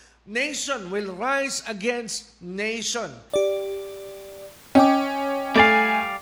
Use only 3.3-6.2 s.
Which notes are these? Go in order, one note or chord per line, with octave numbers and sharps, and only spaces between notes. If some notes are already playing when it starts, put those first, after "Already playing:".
G4 D5
C#4 D#5 G5 D6
G3 A3 D5 F5 G#5